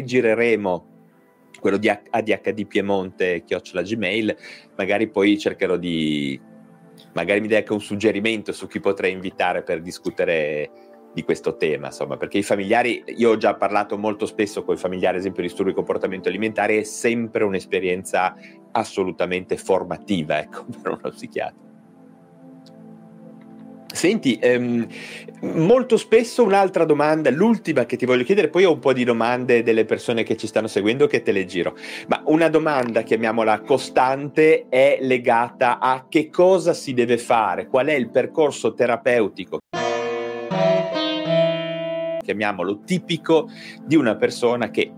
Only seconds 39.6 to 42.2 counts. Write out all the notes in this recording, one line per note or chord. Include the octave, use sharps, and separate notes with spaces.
A#2 B3 F4
E3 F#3
D#4 C5
E3